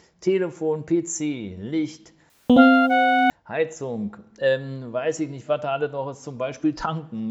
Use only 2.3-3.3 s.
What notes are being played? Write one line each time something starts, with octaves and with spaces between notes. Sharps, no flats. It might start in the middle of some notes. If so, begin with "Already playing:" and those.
B3
C4 F5
F#5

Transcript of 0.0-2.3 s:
Telefon, PC, Licht,